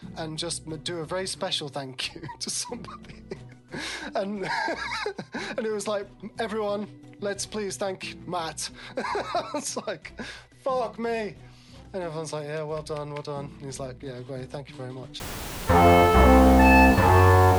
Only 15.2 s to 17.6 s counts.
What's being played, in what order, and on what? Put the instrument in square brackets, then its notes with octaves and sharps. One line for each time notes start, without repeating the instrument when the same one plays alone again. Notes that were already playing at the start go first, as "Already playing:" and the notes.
[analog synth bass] F2 [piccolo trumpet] A4
[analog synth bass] C2
[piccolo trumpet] A5
[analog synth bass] F#2 [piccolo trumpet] A5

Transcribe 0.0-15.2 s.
and just do a very special thank you to somebody and and it was like everyone let's please thank matt i was like fuck me and everyone's like, yeah, well done, well done. And he's like, yeah, great, thank you very much.